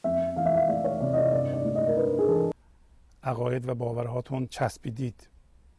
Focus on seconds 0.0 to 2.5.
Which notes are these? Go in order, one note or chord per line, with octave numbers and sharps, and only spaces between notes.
F2 E5
E3 F5
E5
F5
A3 D5
C#5
C3 D5
D#5
D5
G2 D5
D5
A3
D#5
A#4
D4 B4
G#4
E3 A4